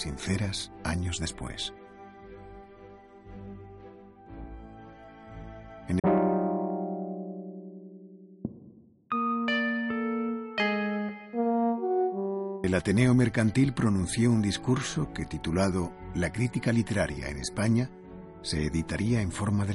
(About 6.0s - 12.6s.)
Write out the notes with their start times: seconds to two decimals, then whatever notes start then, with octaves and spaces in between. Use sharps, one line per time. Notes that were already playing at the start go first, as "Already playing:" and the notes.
6.04 F#3 G3 D#4 F4
9.12 A#3 D#6
9.48 D5
9.90 A4
10.58 G#3 G#4 D#5
11.34 A#3
11.81 F#4
12.14 G3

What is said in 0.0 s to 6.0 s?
sinceras años después. En